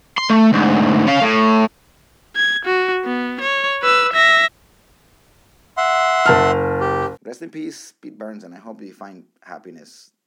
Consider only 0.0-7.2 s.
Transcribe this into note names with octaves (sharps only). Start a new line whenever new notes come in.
C6
A3
D2 G#2
C#4 F5
A2
G#6
F#4
B3
C#5
B4 E6
E5 A#6
E5 F#5 C6
F#1 A5 F6
G4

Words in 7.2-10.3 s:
Rest in peace, Pete Burns, and I hope you find happiness